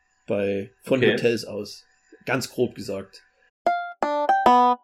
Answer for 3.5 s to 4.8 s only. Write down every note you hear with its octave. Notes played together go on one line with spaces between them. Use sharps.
F5
D4
G5
B3